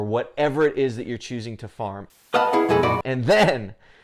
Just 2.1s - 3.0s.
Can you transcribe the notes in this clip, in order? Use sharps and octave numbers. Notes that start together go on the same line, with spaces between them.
B4 D#5 F5 F#5 A5 B5
E4 G#4 F#5
B1 F2 G#3 G#4 A4 B5
F#2 A#2 D#4 F#4 D5 B5